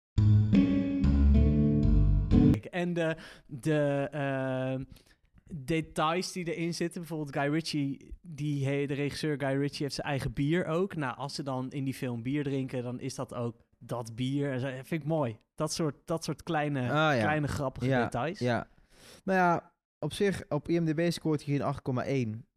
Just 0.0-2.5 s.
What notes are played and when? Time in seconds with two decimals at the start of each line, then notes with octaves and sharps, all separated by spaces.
0.18 G#2
0.53 G3 G#3 C#4
1.04 C#2
1.34 D2 A2 A3
1.83 G1
2.31 F1 G#2 D3 B3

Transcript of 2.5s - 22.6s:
En de, de eh, details die erin zitten, bijvoorbeeld Guy Ritchie, die, de regisseur Guy Ritchie heeft zijn eigen bier ook. Nou, als ze dan in die film bier drinken, dan is dat ook dat bier. Dat vind ik mooi. Dat soort, dat soort kleine, Ah, ja. kleine grappige Ja, details. Ja. Nou ja, op zich, op IMDb scoort hij een 8,1.